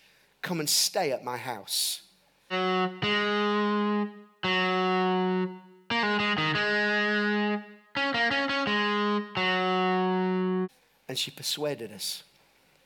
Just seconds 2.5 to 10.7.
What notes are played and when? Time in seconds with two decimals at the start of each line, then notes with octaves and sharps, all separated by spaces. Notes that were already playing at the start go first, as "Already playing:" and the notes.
Already playing: F#3
3.03 G#3
4.44 F#3
5.91 A#3
6.03 G#3
6.20 G#3
6.38 D#3
6.55 G#3
7.97 C#4
8.14 A#3
8.31 C#4
8.49 C#4
8.67 G#3
9.37 F#3